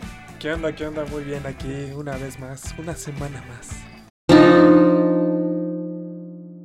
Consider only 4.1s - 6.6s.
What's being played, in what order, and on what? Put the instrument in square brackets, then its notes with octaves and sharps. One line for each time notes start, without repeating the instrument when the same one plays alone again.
[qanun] F3 D4 D#4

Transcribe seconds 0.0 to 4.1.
¿Qué onda? ¿Qué onda? Muy bien aquí una vez más, una semana más.